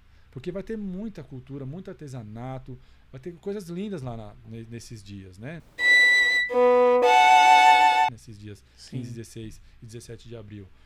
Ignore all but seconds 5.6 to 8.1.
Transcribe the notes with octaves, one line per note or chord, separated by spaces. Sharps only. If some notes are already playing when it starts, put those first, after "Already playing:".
B6
B3
F#5 A5